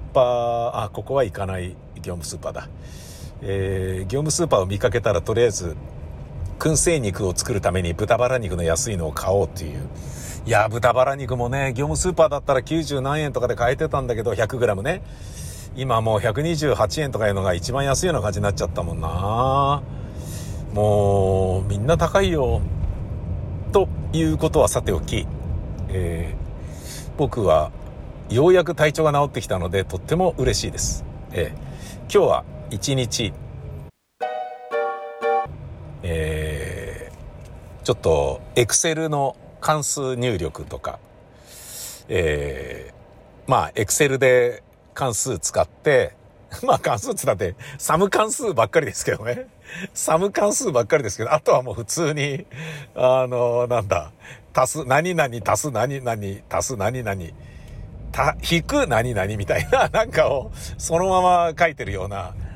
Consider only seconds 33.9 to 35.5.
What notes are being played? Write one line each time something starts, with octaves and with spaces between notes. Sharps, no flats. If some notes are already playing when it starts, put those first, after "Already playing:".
B4 D#5 F#5
F#4 A#4 D5 G5
F#4 A#4 D5 G5